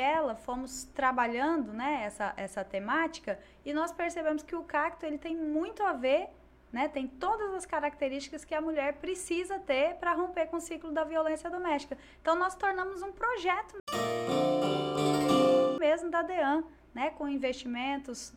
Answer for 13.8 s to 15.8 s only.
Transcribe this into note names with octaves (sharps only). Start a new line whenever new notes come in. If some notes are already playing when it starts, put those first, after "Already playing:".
D5
A#2 A3 D#4 D#5
F2 D3 A3
D2 D3 G3
D2 D3 A3 G4
A4
A#4
C5
C2 C3 F3 D4 D5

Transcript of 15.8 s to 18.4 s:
mesmo da DEAN, né, com investimentos